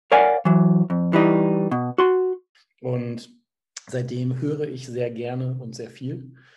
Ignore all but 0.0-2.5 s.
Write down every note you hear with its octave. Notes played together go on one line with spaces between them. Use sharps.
A#4 C#5 D5 F5 F#5 G#5
E3 F#3
F2
E3 G3 D#4
B2
F#4 C6